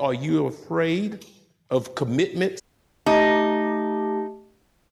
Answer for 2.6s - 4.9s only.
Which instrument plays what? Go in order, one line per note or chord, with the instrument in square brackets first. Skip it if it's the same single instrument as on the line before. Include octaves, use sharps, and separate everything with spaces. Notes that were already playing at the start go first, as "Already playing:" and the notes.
[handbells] A3 G4 A5 [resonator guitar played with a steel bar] D#4